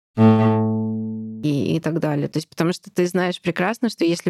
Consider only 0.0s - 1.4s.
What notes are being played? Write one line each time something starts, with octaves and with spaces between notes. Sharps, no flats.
A2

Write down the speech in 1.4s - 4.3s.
и так далее. То есть потому что ты знаешь прекрасно, что если